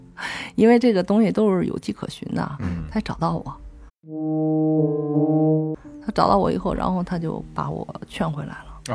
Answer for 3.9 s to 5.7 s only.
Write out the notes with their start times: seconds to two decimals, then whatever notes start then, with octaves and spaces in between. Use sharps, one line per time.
4.06 D#3
4.78 D3
5.15 D#3